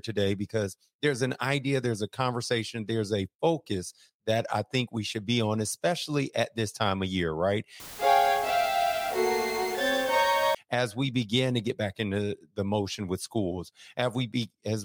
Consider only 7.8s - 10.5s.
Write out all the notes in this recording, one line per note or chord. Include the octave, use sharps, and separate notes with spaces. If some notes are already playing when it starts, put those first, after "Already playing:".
G#4 C#5 F5 G5 G#5
E5 F5 G5
A3 A#3 F#4 C7
C4 C#5 G6 A6
C#5 D#5 A#5 C#6 G6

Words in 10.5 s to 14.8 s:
As we begin to get back into the motion with schools, as we be as